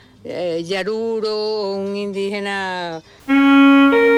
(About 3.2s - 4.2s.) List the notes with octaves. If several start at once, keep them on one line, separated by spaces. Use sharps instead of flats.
C#4
A#4